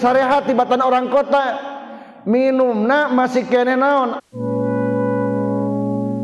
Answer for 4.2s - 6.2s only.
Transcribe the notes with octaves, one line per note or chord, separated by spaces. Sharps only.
A#2 G#3 C#4 B4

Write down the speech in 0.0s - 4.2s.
sarehat tibatan orang kota. Minumna masih kene naon?